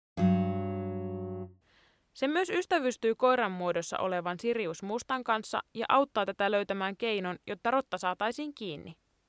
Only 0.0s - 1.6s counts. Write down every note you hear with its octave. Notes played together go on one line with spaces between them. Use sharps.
G2 F#3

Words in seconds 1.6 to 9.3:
Se myös ystävystyy koiran muodossa olevan Sirius Mustan kanssa ja auttaa tätä löytämään keinon, jotta rotta saataisiin kiinni.